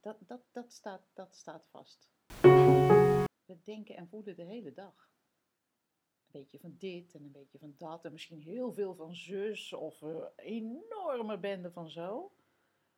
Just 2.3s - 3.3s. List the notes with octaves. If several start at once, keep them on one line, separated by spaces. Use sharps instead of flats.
C#3 F#4
C#3
F#3 G#4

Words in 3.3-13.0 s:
We denken en voelen de hele dag. Een beetje van dit en een beetje van dat. En misschien heel veel van zus of een enorme bende van zo.